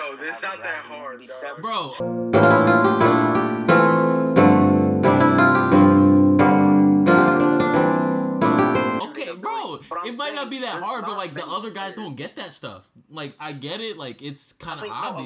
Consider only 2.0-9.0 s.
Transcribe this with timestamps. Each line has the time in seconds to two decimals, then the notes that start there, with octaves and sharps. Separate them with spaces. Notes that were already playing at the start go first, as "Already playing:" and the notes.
Already playing: A#2 F3 A#3
2.33 A2 E3 A#3 D4 G4
2.43 F4
2.50 E4
2.67 F4
2.84 G4
3.00 A#2 A3 D4 E4
3.35 G4
3.68 E3 A3 C4 F4
4.36 G2 D3 F3 A3
5.03 C3 G3 D4 E4
5.20 E4
5.38 F4
5.55 G4
5.72 G2 F3 C4
6.39 G2 D3 G3 A#3
7.06 D3 F3 A#3 D4 F4
7.17 G4
7.27 F4
7.40 D4
7.60 D4
7.74 E3 G3 C4
8.41 A#2 A3 D4 E4
8.58 G4
8.75 C5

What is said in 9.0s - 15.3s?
Okay, bro. It might not be that hard, but like the other guys players. don't get that stuff. Like I get it. Like it's kind of obvious.